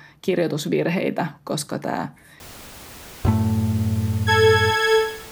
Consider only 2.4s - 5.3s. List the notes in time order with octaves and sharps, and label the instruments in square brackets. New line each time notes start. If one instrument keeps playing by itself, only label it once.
[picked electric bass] F#2 A2 A3
[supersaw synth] A4 G#6